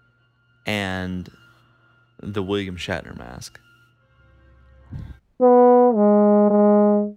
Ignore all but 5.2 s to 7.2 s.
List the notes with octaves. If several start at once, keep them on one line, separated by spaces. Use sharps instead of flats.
B3
G#3
G#3